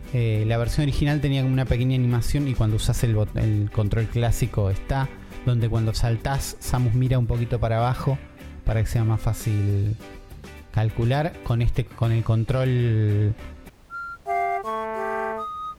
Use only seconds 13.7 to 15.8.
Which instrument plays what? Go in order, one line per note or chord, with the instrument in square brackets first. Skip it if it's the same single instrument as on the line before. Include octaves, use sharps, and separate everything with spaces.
[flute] F6
[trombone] G4 [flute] F5
[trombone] A3 [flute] C#6
[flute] G4
D#6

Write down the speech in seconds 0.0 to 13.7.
Eh, la versión original tenía como una pequeña animación y cuando usas el, el control clásico está, donde cuando saltás Samus mira un poquito para abajo para que sea más fácil calcular. Con este, con el control